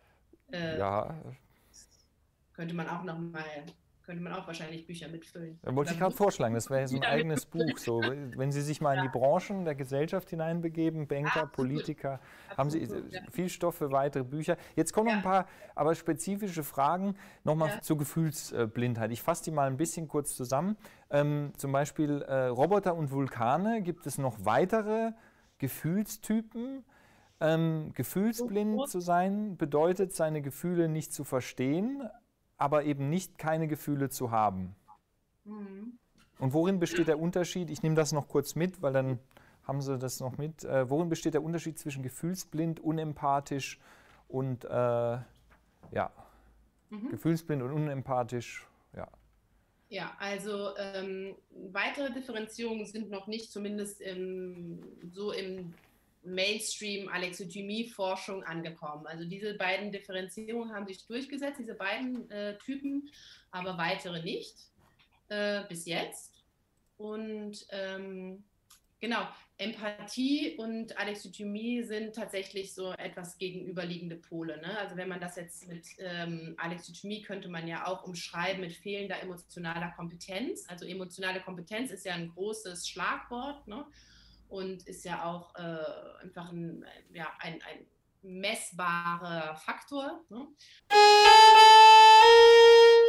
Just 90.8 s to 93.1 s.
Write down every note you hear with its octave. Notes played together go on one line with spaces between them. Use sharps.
G#4
A4
A4
A#4